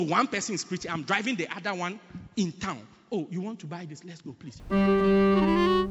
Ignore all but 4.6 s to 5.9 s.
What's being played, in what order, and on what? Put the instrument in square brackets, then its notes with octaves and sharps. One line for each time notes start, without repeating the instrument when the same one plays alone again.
[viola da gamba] G3 [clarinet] G4
[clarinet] G4
[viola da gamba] G3
[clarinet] F#4
D#4
E4
F4
F#4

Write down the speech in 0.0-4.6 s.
one person is preaching, I'm driving the other one in town. Oh, you want to buy this? Let's go, please.